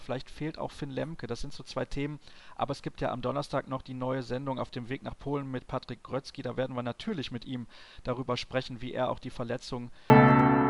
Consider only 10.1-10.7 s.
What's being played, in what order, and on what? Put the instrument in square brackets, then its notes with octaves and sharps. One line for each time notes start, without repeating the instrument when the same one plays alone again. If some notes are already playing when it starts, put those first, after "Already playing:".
Already playing: [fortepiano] C#2 B2 A3 A4